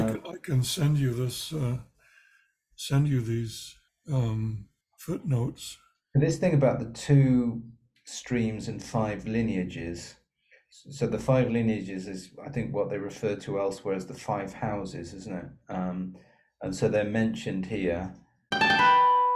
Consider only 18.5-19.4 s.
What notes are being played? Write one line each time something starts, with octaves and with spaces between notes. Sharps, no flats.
G5
A5
G5
B4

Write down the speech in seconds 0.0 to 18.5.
Uh, can, I can send you this. Uh, send you these um, footnotes. This thing about the two streams and five lineages. So the five lineages is, I think, what they refer to elsewhere as the five houses, isn't it? Um, and so they're mentioned here: